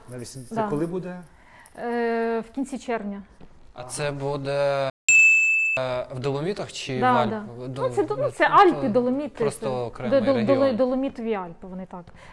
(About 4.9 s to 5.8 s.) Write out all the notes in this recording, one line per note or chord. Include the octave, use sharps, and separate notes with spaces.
E7